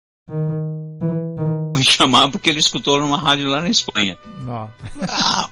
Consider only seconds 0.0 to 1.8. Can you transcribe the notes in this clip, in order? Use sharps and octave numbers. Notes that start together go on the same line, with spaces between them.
D#3
E3
D#3